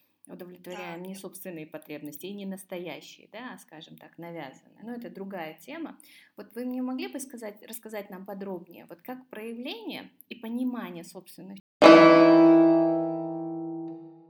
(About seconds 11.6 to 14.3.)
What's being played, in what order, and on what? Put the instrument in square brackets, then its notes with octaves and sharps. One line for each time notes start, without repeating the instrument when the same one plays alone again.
[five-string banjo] D#3 E3 E4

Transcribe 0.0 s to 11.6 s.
удовлетворяем да. не собственные потребности и не настоящие, да, а, скажем так, навязанные. Но это другая тема. Вот вы мне могли бы сказать, рассказать нам подробнее, вот как проявление и понимание собственных